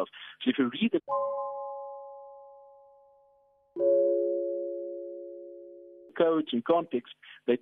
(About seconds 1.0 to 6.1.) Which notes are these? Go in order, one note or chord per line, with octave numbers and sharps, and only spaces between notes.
C#5 G#5 C6
F4 G#4 C#5